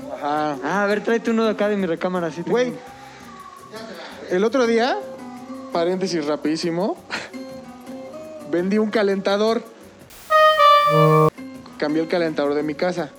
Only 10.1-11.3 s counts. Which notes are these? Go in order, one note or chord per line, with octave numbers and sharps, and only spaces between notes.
D#5
D5
D#3 D5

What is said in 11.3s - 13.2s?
Cambié el calentador de mi casa.